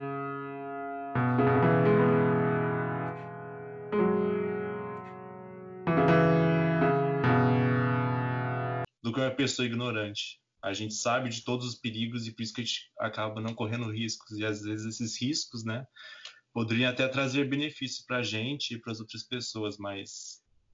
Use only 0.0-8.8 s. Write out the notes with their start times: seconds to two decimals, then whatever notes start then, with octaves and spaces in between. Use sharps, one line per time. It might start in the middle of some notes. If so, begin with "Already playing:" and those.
Already playing: C#3
1.15 B2
1.38 C#3
1.47 B2
1.55 C#3
1.62 E3
1.85 G#3
1.99 B3
2.09 G#3
3.92 G#3
3.99 F#3
5.87 E3
5.97 C#3
6.08 E3
6.81 C#3
7.24 B2
7.29 C#3